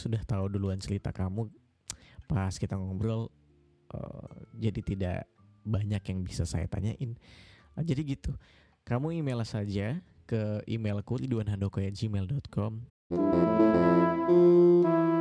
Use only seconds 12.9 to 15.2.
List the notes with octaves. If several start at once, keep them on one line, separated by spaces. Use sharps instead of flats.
F2
G2 E4
F2
A2
A2
F2
F3
E3 E4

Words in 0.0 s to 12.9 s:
sudah tahu duluan cerita kamu pas kita ngobrol uh, jadi tidak banyak yang bisa saya tanyain. Uh, jadi gitu. Kamu email saja ke emailku ridwanhandoko@gmail.com.